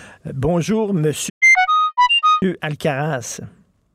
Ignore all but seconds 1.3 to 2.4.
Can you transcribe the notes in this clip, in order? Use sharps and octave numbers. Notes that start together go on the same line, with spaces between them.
C7
F#5
D#6
B5
F7
D#6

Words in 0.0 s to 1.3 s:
Euh, bonjour, M.